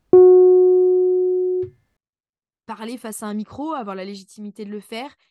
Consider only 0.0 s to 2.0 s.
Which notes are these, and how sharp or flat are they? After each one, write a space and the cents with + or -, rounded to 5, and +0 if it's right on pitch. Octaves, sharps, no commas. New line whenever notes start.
F#4 -20